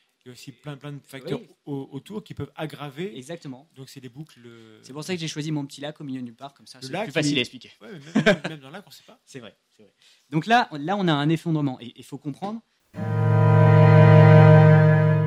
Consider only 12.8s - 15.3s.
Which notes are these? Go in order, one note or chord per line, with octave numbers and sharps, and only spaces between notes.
A2 D#3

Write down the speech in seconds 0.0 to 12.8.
Il y a aussi plein, plein de facteurs autour qui peuvent aggraver. Exactement. Donc c'est des boucles. C'est pour ça que j'ai choisi mon petit lac au milieu du parc, comme ça c'est plus facile à expliquer. Ouais, même, même, dans le lac, on ne sait pas. C'est vrai, vrai, Donc là, là, on a un effondrement. Et il faut comprendre